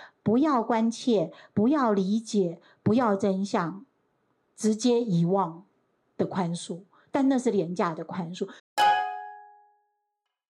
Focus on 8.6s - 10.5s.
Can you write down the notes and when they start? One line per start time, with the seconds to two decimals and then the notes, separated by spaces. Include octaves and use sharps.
8.78 G#4 F#5 G#5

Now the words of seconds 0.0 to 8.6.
不要关切、不要理解、不要真相，直接遗忘的宽恕。但那是廉价的宽恕。